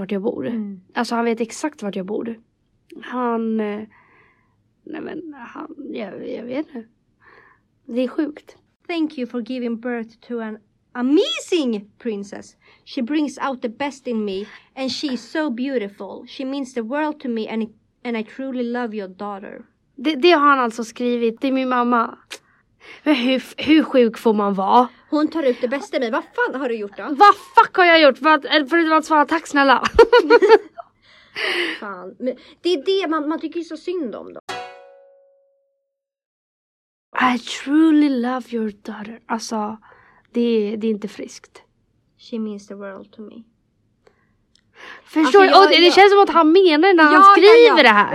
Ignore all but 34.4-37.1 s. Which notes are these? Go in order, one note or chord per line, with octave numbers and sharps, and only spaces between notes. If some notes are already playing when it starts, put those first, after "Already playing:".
B4 C#5 E5 F#5 G#5 A#5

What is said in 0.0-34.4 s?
vart jag bor. Mm. Alltså han vet exakt vart jag bor. Han, eh, nej men han, jag, jag vet inte. Det är sjukt. Thank you for giving birth to an amazing princess. She brings out the best in me and she is so beautiful. She means the world to me and, and I truly love your daughter. Det, det har han alltså skrivit till min mamma. Men hur, hur sjuk får man vara? Hon tar ut det bästa i mig. Vad fan har du gjort då? Vad fuck har jag gjort för att, förutom att svara tack snälla? Fan. Men det är det man, man tycker så synd om då.